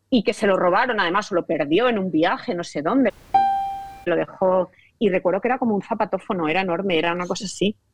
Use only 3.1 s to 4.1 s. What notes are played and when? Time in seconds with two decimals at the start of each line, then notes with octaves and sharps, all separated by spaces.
3.34 G5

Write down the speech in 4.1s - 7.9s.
lo dejó. Y recuerdo que era como un zapatófono, era enorme, era una cosa así,